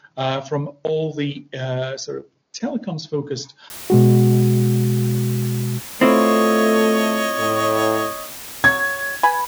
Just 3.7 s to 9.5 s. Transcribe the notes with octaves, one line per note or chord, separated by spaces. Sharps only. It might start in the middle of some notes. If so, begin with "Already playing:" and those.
B2 G#3 F#4
A3 C4 E4 F4 C#5 D#5
A2
F#3 C#5 G#6
B4 G#5 B5